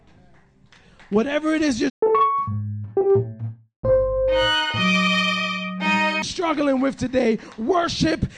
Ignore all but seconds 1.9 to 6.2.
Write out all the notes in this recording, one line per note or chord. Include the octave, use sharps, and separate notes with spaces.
A4
C#6
G#2
G4
A2
G1 A2 C5
D#4 F#6
A2 F#3 D#5 D6
G3 D#4 D#5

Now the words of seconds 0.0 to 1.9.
Whatever it is you're